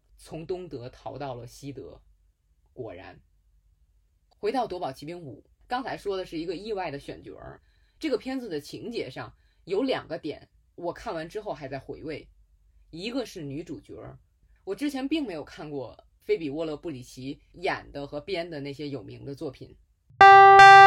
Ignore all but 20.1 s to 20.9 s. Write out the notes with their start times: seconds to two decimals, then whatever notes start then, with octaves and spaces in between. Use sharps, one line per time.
20.21 G4
20.59 G4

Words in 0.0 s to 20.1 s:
从东德逃到了西德，果然，回到《夺宝奇兵五》，刚才说的是一个意外的选角儿，这个片子的情节上有两个点，我看完之后还在回味。一个是女主角，我之前并没有看过菲比·沃勒布里奇演的和编的那些有名的作品。